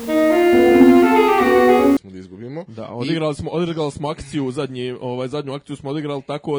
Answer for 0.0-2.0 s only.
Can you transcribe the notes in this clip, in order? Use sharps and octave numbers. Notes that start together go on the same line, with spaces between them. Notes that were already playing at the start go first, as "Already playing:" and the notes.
Already playing: A#3
D#4
F4
B3
B3
C4
A4
G#4
G4
B3 F#4
F#4
G#4
C#4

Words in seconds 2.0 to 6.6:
smo da izgubimo. Da, odigrali smo, odigrali smo akciju, zadnji, ovaj, zadnju akciju smo odigrali tako